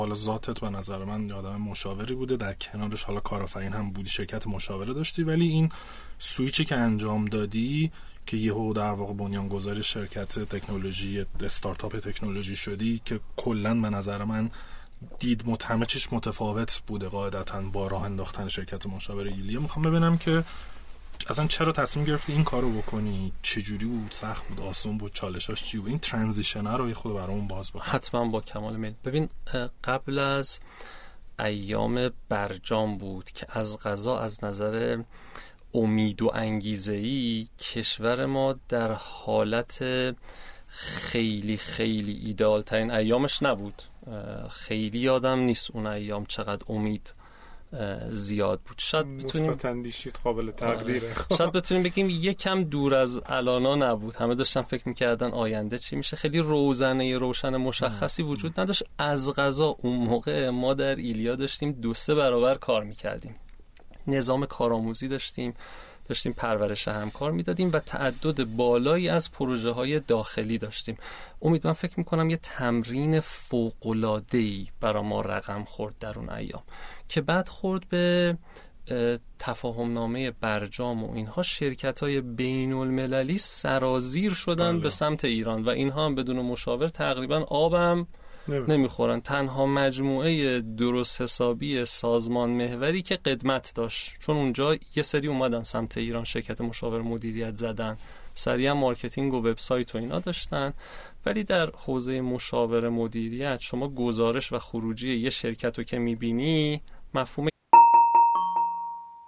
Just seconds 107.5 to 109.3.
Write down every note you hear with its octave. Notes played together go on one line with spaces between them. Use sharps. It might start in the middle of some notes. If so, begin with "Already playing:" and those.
A#5
A#5
A#5
C#6
A#5